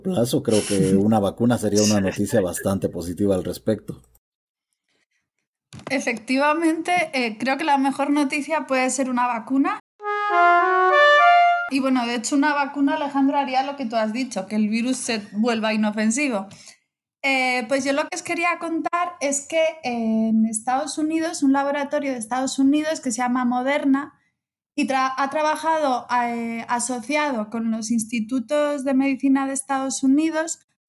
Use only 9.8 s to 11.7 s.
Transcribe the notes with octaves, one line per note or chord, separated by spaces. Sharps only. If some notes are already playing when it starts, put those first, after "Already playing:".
G#4
F4
F#4
D5
F5